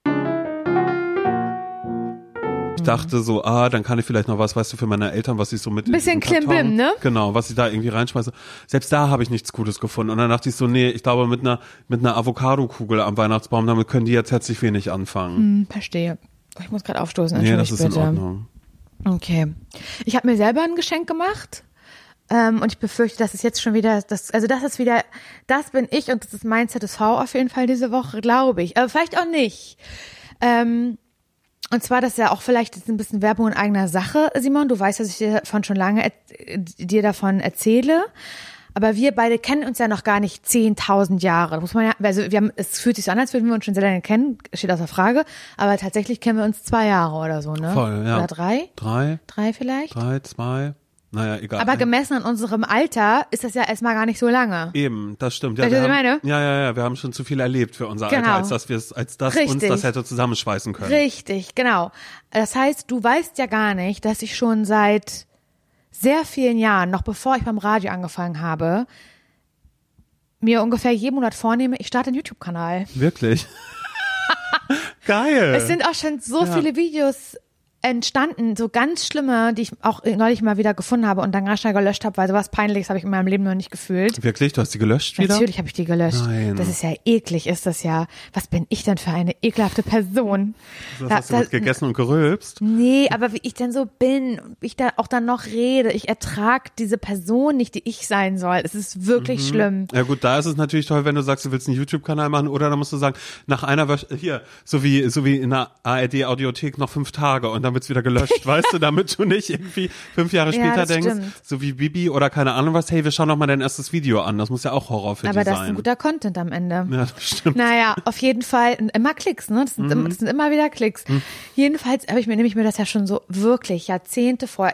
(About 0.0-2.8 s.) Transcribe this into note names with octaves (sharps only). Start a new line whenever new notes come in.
C#3 F3 G#3 D4
E4
D#4
C#3 F3 G#3 F4
F#4
F4
G4
A#2 F3 A#3 F#4
A#2 F3 A#3
A#4
F2 C#3 F#3 B3 A4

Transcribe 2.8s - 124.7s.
ich dachte so, ah, dann kann ich vielleicht noch was, weißt du, für meine Eltern, was ich so mit in Bisschen Klimbim, ne? Genau, was ich da irgendwie reinschmeiße. Selbst da habe ich nichts Gutes gefunden. Und dann dachte ich so, nee, ich glaube mit einer, mit einer Avocado-Kugel am Weihnachtsbaum, damit können die jetzt herzlich wenig anfangen. Hm, verstehe. Ich muss gerade aufstoßen. Nee, das ist in bitte. Ordnung. Okay. Ich habe mir selber ein Geschenk gemacht. Ähm, und ich befürchte, dass es jetzt schon wieder, das, also das ist wieder, das bin ich und das ist mein ZSV auf jeden Fall diese Woche, glaube ich. Aber vielleicht auch nicht. Ähm, und zwar, das ist ja auch vielleicht jetzt ein bisschen Werbung in eigener Sache, Simon. Du weißt, dass ich dir davon schon lange äh, dir davon erzähle. Aber wir beide kennen uns ja noch gar nicht 10.000 Jahre. Muss man ja, also wir haben, es fühlt sich so an, als würden wir uns schon sehr lange kennen, steht außer Frage. Aber tatsächlich kennen wir uns zwei Jahre oder so, ne? Voll, ja. Oder drei? Drei, Drei vielleicht? drei, zwei. Naja, egal. Aber gemessen an unserem Alter ist das ja erstmal gar nicht so lange. Eben, das stimmt. Ja, Weißt du, was ich meine? ja, ja, ja, wir haben schon zu viel erlebt für unser Genau. Alter, als dass wir es, als das uns das hätte zusammenschweißen können. Richtig, genau. Das heißt, du weißt ja gar nicht, dass ich schon seit sehr vielen Jahren, noch bevor ich beim Radio angefangen habe, mir ungefähr jeden Monat vornehme, ich starte einen YouTube-Kanal. Wirklich. Geil. Es sind auch schon so Ja. viele Videos entstanden, so ganz schlimme, die ich auch neulich mal wieder gefunden habe und dann ganz schnell gelöscht habe, weil sowas Peinliches habe ich in meinem Leben noch nicht gefühlt. Wirklich, du hast die gelöscht wieder? Natürlich habe ich die gelöscht. Nein. Das ist ja eklig, ist das ja. Was bin ich denn für eine ekelhafte Person? Was Da- hast du da- was gegessen und gerülpst? Nee, aber wie ich denn so bin, wie ich da auch dann noch rede, ich ertrag diese Person nicht, die ich sein soll. Es ist wirklich Mhm. schlimm. Ja gut, da ist es natürlich toll, wenn du sagst, du willst einen YouTube-Kanal machen oder dann musst du sagen, nach einer Wöch hier, so wie, so wie in der ARD-Audiothek noch fünf Tage und dann wird's wieder gelöscht, weißt du, damit du nicht irgendwie fünf Jahre Ja, später das denkst, stimmt. so wie Bibi oder keine Ahnung was, hey, wir schauen noch mal dein erstes Video an. Das muss ja auch Horror für Aber die das ist sein. ein guter Content am Ende. ja, das stimmt. Naja, auf jeden Fall immer Klicks, ne? Das sind, Mhm. immer, das sind immer wieder Klicks. Jedenfalls habe ich mir, nehme ich mir das ja schon so wirklich Jahrzehnte vor.